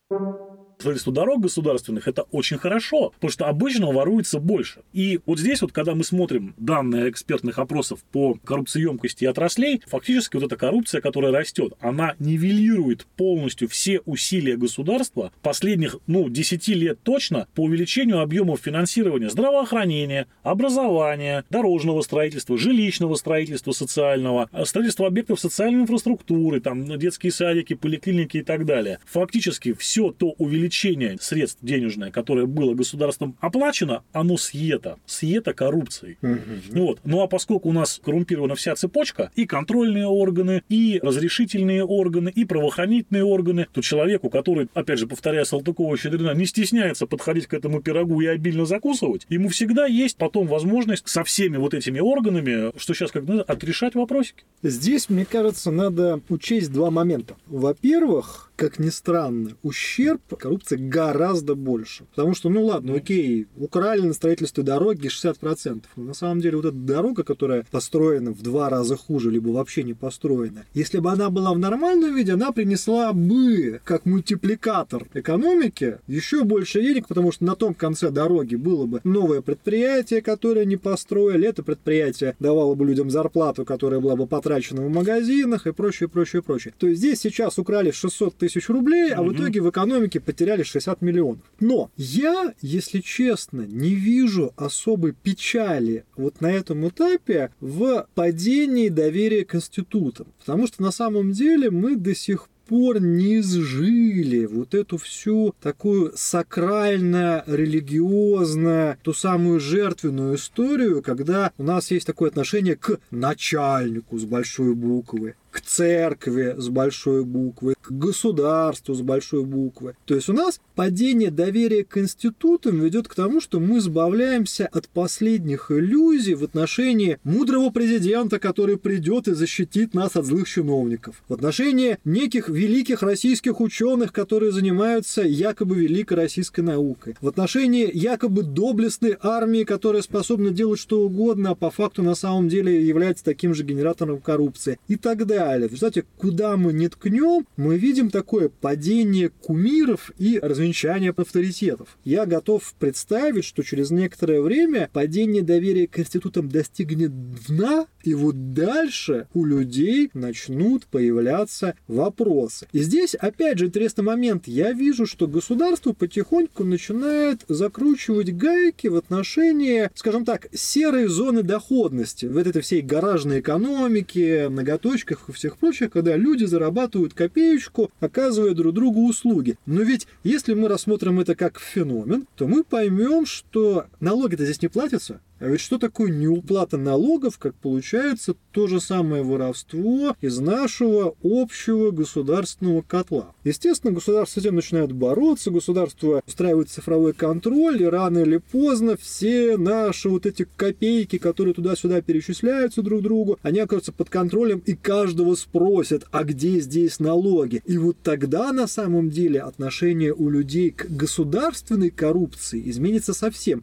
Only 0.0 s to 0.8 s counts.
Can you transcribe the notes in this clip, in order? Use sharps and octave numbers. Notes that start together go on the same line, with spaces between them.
G3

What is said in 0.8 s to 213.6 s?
строительству дорог государственных, это очень хорошо, потому что обычно воруется больше. И вот здесь вот, когда мы смотрим данные экспертных опросов по коррупциемкости отраслей, фактически вот эта коррупция, которая растет, она нивелирует полностью все усилия государства последних, ну, 10 лет точно по увеличению объемов финансирования здравоохранения, здравоохранения, образования, дорожного строительства, жилищного строительства социального, строительства объектов социальной инфраструктуры, там детские садики, поликлиники и так далее. Фактически все то увеличение средств денежное, которое было государством оплачено, оно съето. Съето коррупцией. Угу. Вот. Ну а поскольку у нас коррумпирована вся цепочка, и контрольные органы, и разрешительные органы, и правоохранительные органы, то человеку, который, опять же, повторяя Салтыкова-Щедрина, не стесняется подходить к этому пирогу и обильно закусывать, ему всегда есть потом возможность со всеми вот этими органами, что сейчас как надо, отрешать вопросики. Здесь, мне кажется, надо учесть два момента. Во-первых, как ни странно, ущерб коррупции гораздо больше. Потому что, ну ладно, окей, украли на строительстве дороги 60%. Но на самом деле вот эта дорога, которая построена в два раза хуже, либо вообще не построена, если бы она была в нормальном виде, она принесла бы, как мультипликатор экономики, еще больше денег, потому что на том конце дороги было бы новое предприятие, которое не построили, это предприятие давало бы людям зарплату, которая была бы потрачена в магазинах и прочее, прочее, прочее. То есть здесь сейчас украли 600 тысяч рублей, а mm-hmm. в итоге в экономике потеряли 60 миллионов. Но я, если честно, не вижу особой печали вот на этом этапе в падении доверия к институтам. Потому что на самом деле мы до сих пор не изжили вот эту всю такую сакрально-религиозно, ту самую жертвенную историю, когда у нас есть такое отношение к начальнику с большой буквы, к церкви с большой буквы, к государству с большой буквы. То есть у нас падение доверия к институтам ведет к тому, что мы избавляемся от последних иллюзий в отношении мудрого президента, который придет и защитит нас от злых чиновников, в отношении неких великих российских ученых, которые занимаются якобы великой российской наукой, в отношении якобы доблестной армии, которая способна делать что угодно, а по факту на самом деле является таким же генератором коррупции. И так далее далее. В результате, куда мы не ткнем, мы видим такое падение кумиров и развенчание авторитетов. Я готов представить, что через некоторое время падение доверия к институтам достигнет дна, и вот дальше у людей начнут появляться вопросы. И здесь, опять же, интересный момент. Я вижу, что государство потихоньку начинает закручивать гайки в отношении, скажем так, серой зоны доходности в этой всей гаражной экономике, многоточках всех прочих, когда люди зарабатывают копеечку, оказывая друг другу услуги. Но ведь если мы рассмотрим это как феномен, то мы поймем, что налоги-то здесь не платятся, а ведь что такое неуплата налогов, как получается то же самое воровство из нашего общего государственного котла? Естественно, государство с этим начинает бороться, государство устраивает цифровой контроль, и рано или поздно все наши вот эти копейки, которые туда-сюда перечисляются друг другу, они окажутся под контролем, и каждого спросят, а где здесь налоги? И вот тогда на самом деле отношение у людей к государственной коррупции изменится совсем.